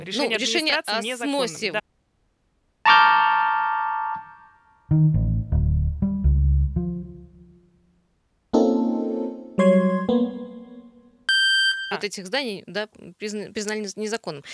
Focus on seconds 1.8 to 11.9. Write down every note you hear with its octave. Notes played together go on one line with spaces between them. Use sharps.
A5 A#5 C#6 D6 F6 G6
D#3
A1
D1
G3
C#2
F3
A#3 C4 C#4 D#4 F4 A4
F#3 G3 C#5 C6 G#6
A#3 B3
G6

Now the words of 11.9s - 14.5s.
вот этих зданий да, призна- признали незаконным.